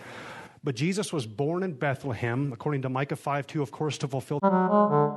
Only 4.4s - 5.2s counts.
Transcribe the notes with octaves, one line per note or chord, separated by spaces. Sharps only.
G3
F#3
G#3
D3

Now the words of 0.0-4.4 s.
But Jesus was born in Bethlehem, according to Micah 5 2, of course, to fulfill